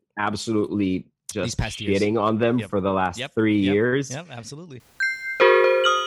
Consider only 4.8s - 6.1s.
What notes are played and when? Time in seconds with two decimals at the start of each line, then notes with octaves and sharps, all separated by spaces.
5.00 G6 C7
5.40 F#4 G#4 A#4 C5
5.64 C5
5.84 D#6 F6 F#7